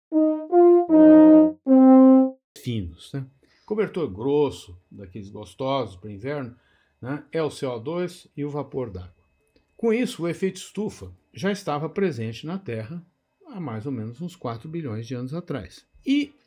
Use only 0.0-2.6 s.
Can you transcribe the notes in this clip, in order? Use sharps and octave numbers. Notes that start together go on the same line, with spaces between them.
D#4
F4
F#2 F3 D#4
C4